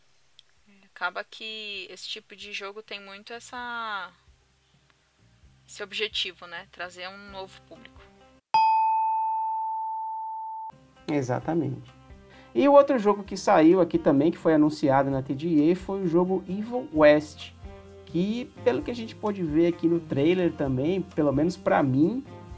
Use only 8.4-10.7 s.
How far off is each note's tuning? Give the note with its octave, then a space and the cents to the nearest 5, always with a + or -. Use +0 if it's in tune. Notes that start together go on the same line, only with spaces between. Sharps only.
A5 +10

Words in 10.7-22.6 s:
Exatamente. E o outro jogo que saiu aqui também, que foi anunciado na TGE, foi o jogo Evil West, que pelo que a gente pôde ver aqui no trailer também, pelo menos para mim,